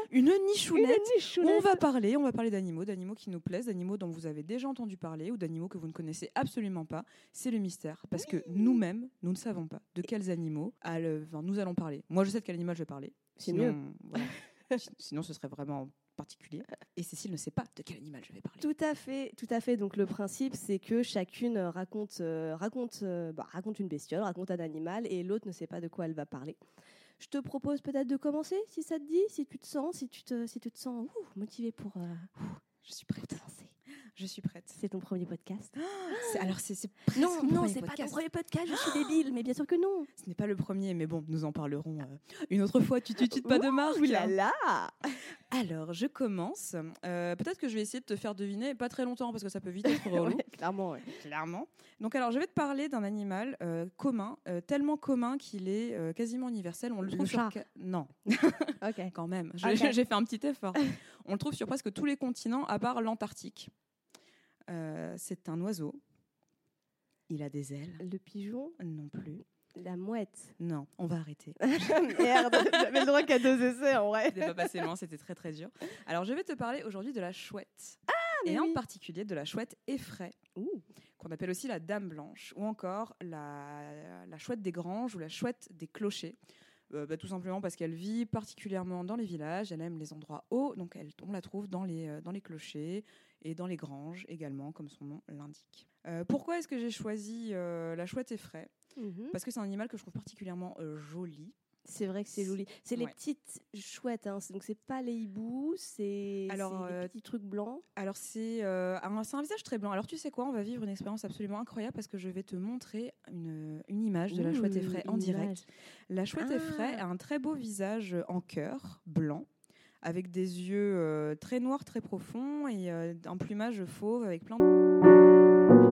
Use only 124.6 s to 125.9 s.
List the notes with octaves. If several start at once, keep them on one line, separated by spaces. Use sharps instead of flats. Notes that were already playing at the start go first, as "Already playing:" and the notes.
Already playing: F#3 D4 F#4
F#3 D4 F#4
A#2 F#3 B3